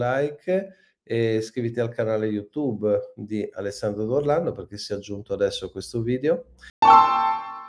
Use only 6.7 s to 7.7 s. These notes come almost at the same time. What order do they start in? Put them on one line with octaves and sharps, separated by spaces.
A5 C#6 G5 E6 C6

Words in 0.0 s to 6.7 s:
like e iscriviti al canale YouTube di Alessandro D'Orlando perché si è aggiunto adesso questo video,